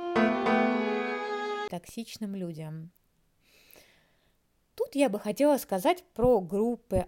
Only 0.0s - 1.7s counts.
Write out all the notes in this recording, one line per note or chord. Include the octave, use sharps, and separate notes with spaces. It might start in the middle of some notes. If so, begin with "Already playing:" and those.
Already playing: F4
A3 B3
G4
A3 B3
G#4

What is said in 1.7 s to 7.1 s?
токсичным людям? Тут я бы хотела сказать про группы,